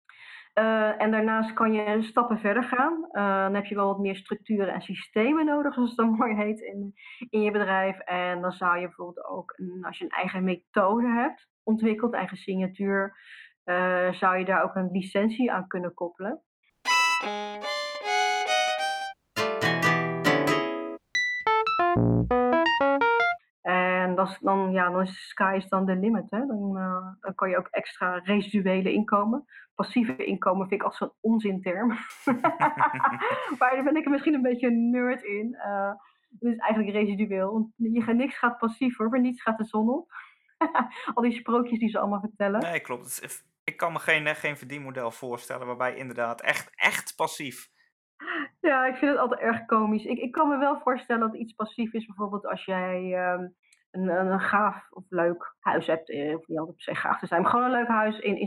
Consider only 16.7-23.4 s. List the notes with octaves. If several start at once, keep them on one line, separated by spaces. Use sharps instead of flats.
B5 E6
G#3
D5 C6
G#4 F#5
D#5 F#5
G5
G3 A3 F4 F5
B2 E3 F#4 C5 G#5
E3 B3 G4
D3 F3 B3 C#4 E4
E4 G#4 C#5 D#5
B6
A4
E6
F4
A#1
B3
E4
A#5
C#4
A#4
F5